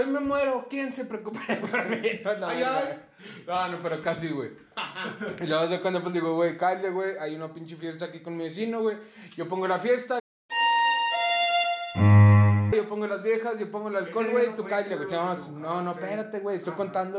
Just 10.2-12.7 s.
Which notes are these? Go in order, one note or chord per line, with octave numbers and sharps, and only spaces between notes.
A#5
F5
G#2